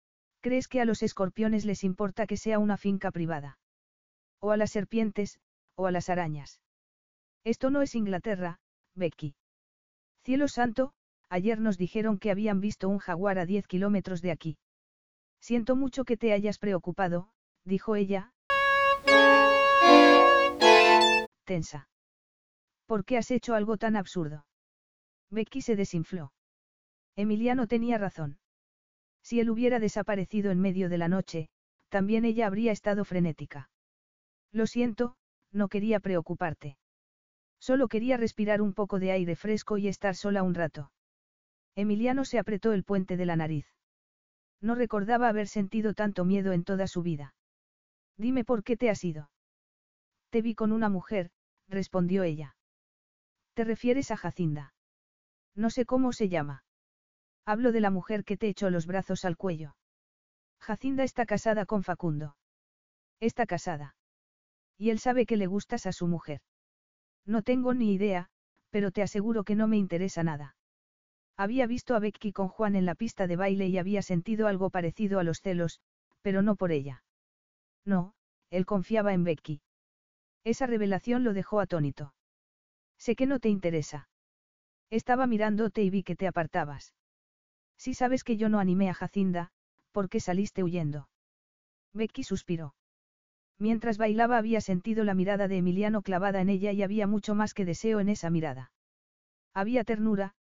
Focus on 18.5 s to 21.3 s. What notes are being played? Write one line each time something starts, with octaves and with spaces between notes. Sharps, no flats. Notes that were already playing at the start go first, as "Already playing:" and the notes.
Already playing: C#5
A3 C#4 G#4 C#5
B3 D4 F4
A3 F4 B4 G#5
A5
A5